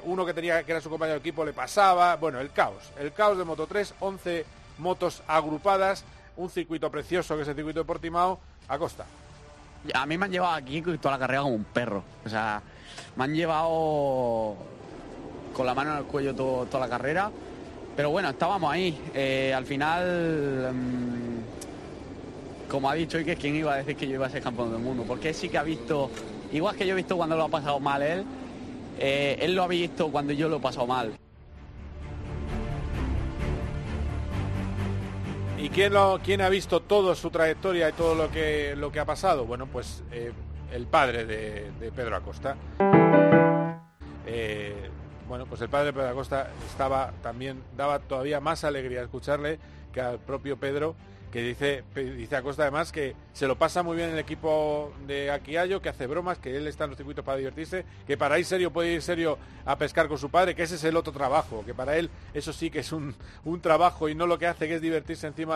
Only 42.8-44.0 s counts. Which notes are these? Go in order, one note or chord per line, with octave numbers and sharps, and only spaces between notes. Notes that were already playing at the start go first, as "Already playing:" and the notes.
Already playing: G3
E3 A4
D4 B4
E3 B4